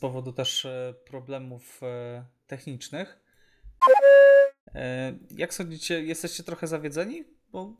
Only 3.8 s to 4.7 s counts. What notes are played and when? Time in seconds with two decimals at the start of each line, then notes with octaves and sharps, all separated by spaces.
3.82 C6
3.88 C5
3.95 G#5
4.01 C#5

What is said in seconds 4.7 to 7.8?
Jak sądzicie, jesteście trochę zawiedzeni? Bo